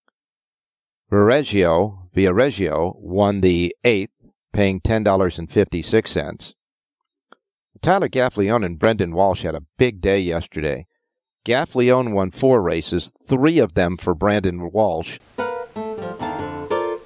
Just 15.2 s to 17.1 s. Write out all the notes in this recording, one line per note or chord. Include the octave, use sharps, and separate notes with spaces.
A#4 B4 F5 F#5
A3
F3 G3
E2 D3 D#3 F5 A5
F2 D3
F4 A4 A#4 C5 D5